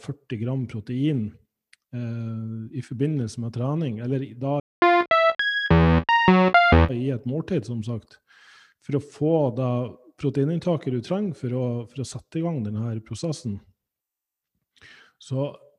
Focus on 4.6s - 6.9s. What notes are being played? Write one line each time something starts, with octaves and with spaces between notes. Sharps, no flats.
F4
E5
G#6
E2
A#5
F#3
F5
E2